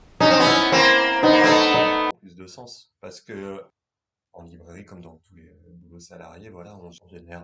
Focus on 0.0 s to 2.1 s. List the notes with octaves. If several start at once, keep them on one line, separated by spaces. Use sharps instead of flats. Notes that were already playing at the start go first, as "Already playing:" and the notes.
C#4 D#4
C4
B3 C#4
E4
A#3 C4
B3 D#4
A#3
A3 B3 D#4
D#4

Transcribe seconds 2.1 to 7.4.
plus de sens. Parce que en librairie, comme dans tous les euh, boulots salariés, voilà, on génère